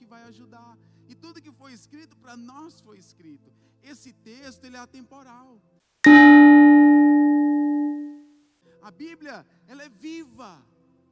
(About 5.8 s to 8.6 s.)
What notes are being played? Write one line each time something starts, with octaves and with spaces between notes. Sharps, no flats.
D4 A#6